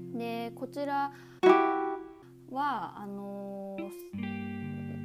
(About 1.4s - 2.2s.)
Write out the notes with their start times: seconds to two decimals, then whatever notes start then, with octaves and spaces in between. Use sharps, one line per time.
1.43 F#4
1.46 E4
1.49 G4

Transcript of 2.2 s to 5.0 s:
はあのー、